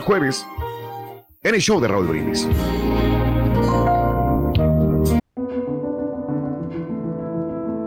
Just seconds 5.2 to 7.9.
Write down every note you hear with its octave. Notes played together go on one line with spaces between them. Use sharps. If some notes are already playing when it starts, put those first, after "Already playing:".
B3
B3
D3
D4
D4
B3
D3
D3
E3
E3
A3
E3
E4
E3
E4
A3